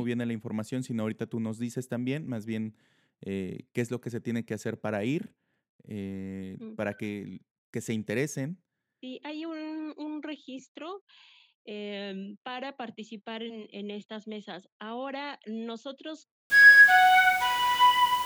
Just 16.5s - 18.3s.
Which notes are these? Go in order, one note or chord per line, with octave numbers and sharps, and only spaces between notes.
G#6
F#5
B5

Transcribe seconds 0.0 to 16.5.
viene la información, si no ahorita tú nos dices también, más bien, eh, qué es lo que se tiene que hacer para ir, eh, Mm. para que que se interesen. Sí, hay un un registro, em, para participar en en estas mesas. Ahora, nosotros,